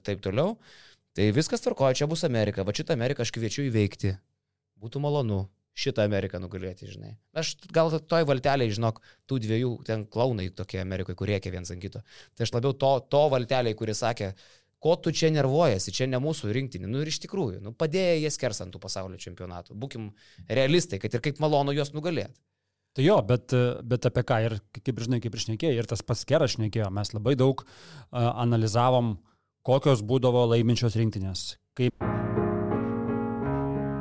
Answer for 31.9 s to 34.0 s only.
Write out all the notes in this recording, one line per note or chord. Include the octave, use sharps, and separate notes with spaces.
A#1 G#2 F3 G#3 F4
A#1 G#2 F3 G#3 F4
A#2 A#3 C#4 G#4
A#2 A#3 C#4 G#4
C#2 C#3 G#3
C#3 G#3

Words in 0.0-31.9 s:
taip toliau, Tai viskas tvarkoja, čia bus Amerika, va šitą Ameriką aš kviečiu įveikti. Būtų malonu šitą Ameriką nugalėti, žinai. Aš gal toj valteliai, žinok, tų dviejų ten klaunai tokie Amerikoje, kurie rėkia viens ant kito. Tai aš labiau to, to valteliai, kuris sakė, ko tu čia nervuojasi, čia ne mūsų rinktinė. Nu ir iš tikrųjų, nu, padėjo jie skersantų pasaulio čempionatų. Būkim realistai, kad ir kaip malonu juos nugalėti. Tai jo, bet, bet apie ką ir kaip žinai, kaip išnekėjai, ir tas pats keras šnekėjo, mes labai daug uh, analizavom uh, kokios būdavo laiminčios rinktinės, kai